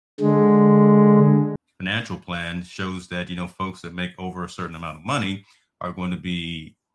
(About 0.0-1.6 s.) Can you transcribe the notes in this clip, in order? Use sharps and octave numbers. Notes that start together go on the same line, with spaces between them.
D3 G#3